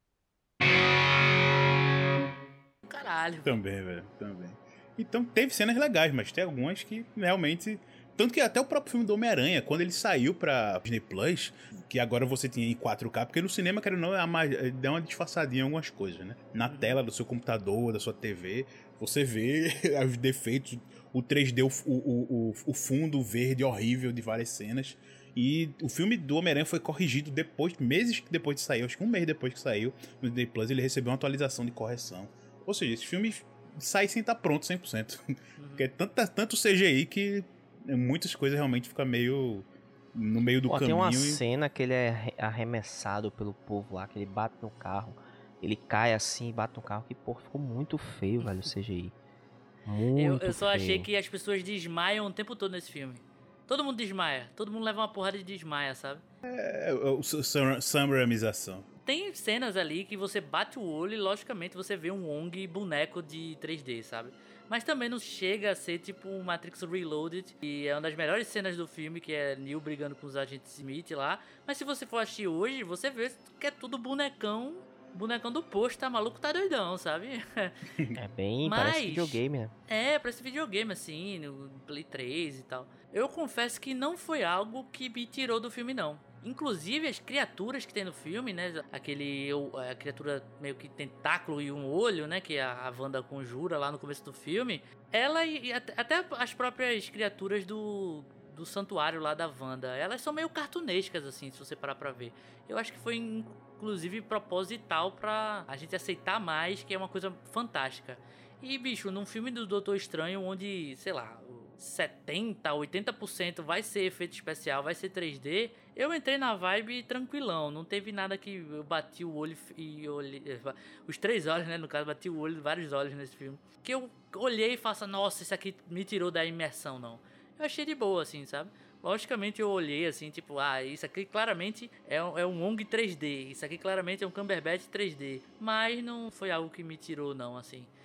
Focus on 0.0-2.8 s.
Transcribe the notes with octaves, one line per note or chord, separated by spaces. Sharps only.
C#3 F#4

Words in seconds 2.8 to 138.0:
caralho. Também, velho, também. Então, teve cenas legais, mas tem algumas que realmente tanto que até o próprio filme do Homem-Aranha, quando ele saiu pra Disney Plus, que agora você tinha em 4K, porque no cinema, quero não, é a ma- é, dá uma disfarçadinha em algumas coisas, né? Na tela do seu computador, da sua TV, você vê os defeitos, o 3D, o, o, o, fundo verde horrível de várias cenas. E o filme do Homem-Aranha foi corrigido depois, meses depois de sair, acho que um mês depois que saiu, no Disney Plus, ele recebeu uma atualização de correção. Ou seja, esse filme sai sem estar pronto 100%. Porque é tanta, tanto CGI que muitas coisas realmente ficam meio no meio do Pô, tem caminho. uma e- cena que ele é arre- arremessado pelo povo lá, que ele bate no carro. Ele cai assim e bate no carro, que porra, ficou muito feio, velho, o CGI. Muito Eu, eu só achei feio. que as pessoas desmaiam o tempo todo nesse filme. Todo mundo desmaia. Todo mundo leva uma porrada de desmaia, sabe? É, o Sam- Samramização. Tem cenas ali que você bate o olho e, logicamente, você vê um Wong boneco de 3D, sabe? Mas também não chega a ser tipo um Matrix Reloaded, que é uma das melhores cenas do filme, que é Neo brigando com os agentes Smith lá. Mas se você for assistir hoje, você vê que é tudo bonecão, bonecão do posto, tá maluco, tá doidão, sabe? É bem, Mas- parece videogame, né? É, esse videogame assim, no Play 3 e tal. Eu confesso que não foi algo que me tirou do filme, não. Inclusive as criaturas que tem no filme, né? Aquele. A criatura meio que tentáculo e um olho, né? Que a, a Wanda conjura lá no começo do filme. Ela e, até, as próprias criaturas do. Do santuário lá da Wanda. Elas são meio cartunescas, assim, se você parar pra ver. Eu acho que foi, inclusive, proposital pra a gente aceitar mais, que é uma coisa fantástica. E, bicho, num filme do Doutor Estranho, onde, sei lá, 70, 80% vai ser efeito especial, vai ser 3D, eu entrei na vibe tranquilão. Não teve nada que eu bati o olho e olhei. Os três olhos, né? No caso, bati o olho, vários olhos nesse filme. Que eu olhei e faço, nossa, isso aqui me tirou da imersão, não. Eu achei de boa, assim, sabe? Logicamente eu olhei assim, tipo, ah, isso aqui claramente é um, é um Wong 3D, isso aqui claramente é um Cumberbatch 3D. Mas não foi algo que me tirou, não, assim.